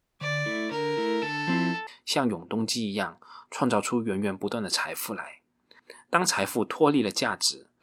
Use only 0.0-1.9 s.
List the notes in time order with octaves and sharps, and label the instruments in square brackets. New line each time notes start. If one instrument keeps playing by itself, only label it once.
[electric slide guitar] D3 [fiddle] D5
[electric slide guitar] A3 E4
[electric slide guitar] D3 [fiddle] A#4
[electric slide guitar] A3 E4
[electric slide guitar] D3 [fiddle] A4
[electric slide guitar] F3 C4 E4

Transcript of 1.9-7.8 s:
像永动机一样创造出源源不断的财富来。当财富脱离了价值，